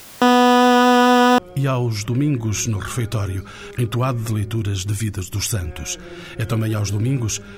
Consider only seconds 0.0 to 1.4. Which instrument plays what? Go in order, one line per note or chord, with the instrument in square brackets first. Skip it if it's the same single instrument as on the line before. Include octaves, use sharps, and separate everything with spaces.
[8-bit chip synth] B3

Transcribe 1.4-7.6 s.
e aos domingos no refeitório, entoado de leituras de vidas dos santos. É também aos domingos